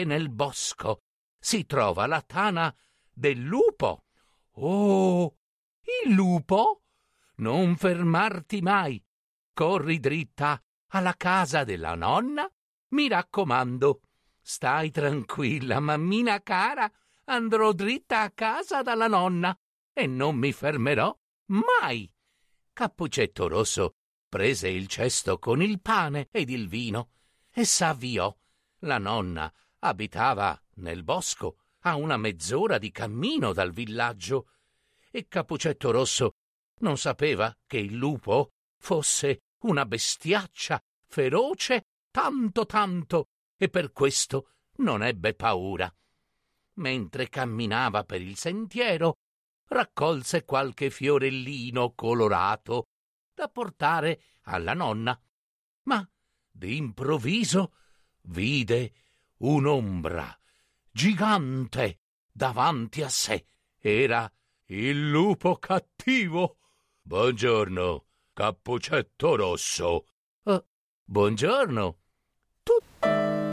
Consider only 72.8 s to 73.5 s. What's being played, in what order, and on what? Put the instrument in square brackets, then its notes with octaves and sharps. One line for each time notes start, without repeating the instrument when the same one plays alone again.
[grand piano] D#3 G#3 [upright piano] D5 E5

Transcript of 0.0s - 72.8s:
nel bosco si trova la tana del lupo. Oh, il lupo? Non fermarti mai. Corri dritta alla casa della nonna. Mi raccomando, stai tranquilla, mammina cara, andrò dritta a casa dalla nonna e non mi fermerò mai. Cappuccetto Rosso prese il cesto con il pane ed il vino e s'avviò. La nonna abitava nel bosco a una mezz'ora di cammino dal villaggio e Cappuccetto Rosso non sapeva che il lupo fosse una bestiaccia feroce tanto tanto e per questo non ebbe paura. Mentre camminava per il sentiero, raccolse qualche fiorellino colorato da portare alla nonna. Ma d'improvviso vide un'ombra gigante davanti a sé. Era il lupo cattivo Buongiorno, Cappuccetto Rosso. Oh, buongiorno. Tu